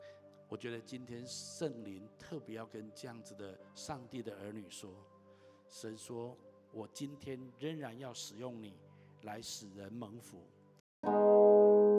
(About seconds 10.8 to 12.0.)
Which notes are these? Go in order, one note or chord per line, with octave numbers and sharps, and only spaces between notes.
G#3 B3 D#4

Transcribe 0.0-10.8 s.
我觉得今天圣灵特别要跟这样子的上帝的儿女说，神说我今天仍然要使用你来使人蒙福，